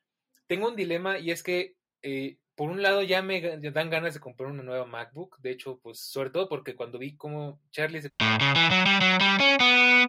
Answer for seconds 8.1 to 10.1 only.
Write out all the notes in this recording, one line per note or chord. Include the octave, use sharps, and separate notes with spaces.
A2
C#3
E3
F#3
G3
F#3
G3
C#4
B3